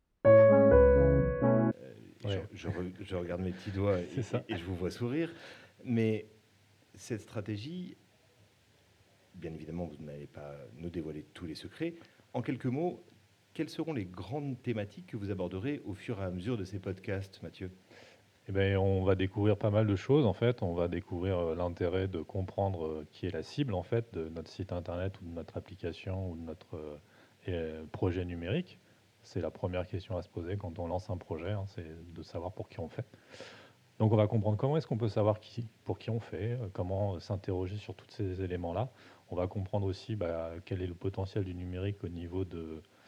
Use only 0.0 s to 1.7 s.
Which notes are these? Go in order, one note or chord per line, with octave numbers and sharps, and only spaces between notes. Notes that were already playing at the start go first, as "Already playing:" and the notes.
A2 C#5
G#3 C#4
C#2 B4
C#3 E3
B1
B2 A3 C#4 E4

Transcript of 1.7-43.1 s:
Euh, je, regarde mes petits doigts et, je vous vois sourire. Mais cette stratégie, bien évidemment, vous n'allez pas nous dévoiler tous les secrets. En quelques mots, quelles seront les grandes thématiques que vous aborderez au fur et à mesure de ces podcasts, Mathieu? Eh bien, on va découvrir pas mal de choses en fait. On va découvrir euh, l'intérêt de comprendre euh, qui est la cible en fait de notre site internet ou de notre application ou de notre projet numérique. C'est la première question à se poser quand on lance un projet, hein, c'est de savoir pour qui on fait. Donc on va comprendre comment est-ce qu'on peut savoir qui, pour qui on fait, euh, comment s'interroger sur tous ces éléments-là. On va comprendre aussi bah, quel est le potentiel du numérique au niveau de,